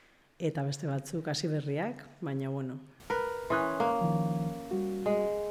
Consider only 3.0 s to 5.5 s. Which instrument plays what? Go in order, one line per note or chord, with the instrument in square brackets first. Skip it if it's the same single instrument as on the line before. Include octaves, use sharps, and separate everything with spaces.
[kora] A#4 B4
[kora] E3 C#4 [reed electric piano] C6 D#6 F#6
[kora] A#3
[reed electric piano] D#3 F3
G3 F#4
[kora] G#3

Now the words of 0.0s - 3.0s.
eta beste batzuk hasi berriak, baina bueno,